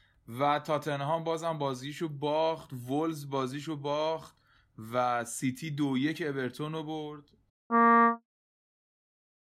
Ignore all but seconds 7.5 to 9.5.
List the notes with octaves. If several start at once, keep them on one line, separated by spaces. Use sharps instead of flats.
A#3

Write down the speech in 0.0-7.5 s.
و تاتنهام بازم بازیشو باخت وولز بازیشو باخت و سیتی دو یک اورتون رو برد.